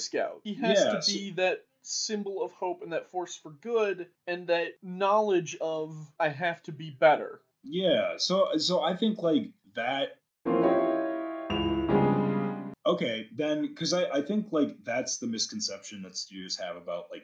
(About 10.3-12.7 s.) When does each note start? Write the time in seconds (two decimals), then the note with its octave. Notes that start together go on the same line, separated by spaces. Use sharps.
10.45 E3 F3 A#3 C4 C#4 F4
10.61 E4 F4 G4 C#5 D#5
11.50 C#2 E3 F7
11.88 C#3 F3 G3 G#3 B3 D4